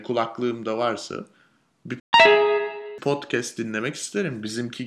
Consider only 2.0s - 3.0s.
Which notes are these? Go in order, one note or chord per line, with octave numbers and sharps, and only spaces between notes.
A#5
E5
G#4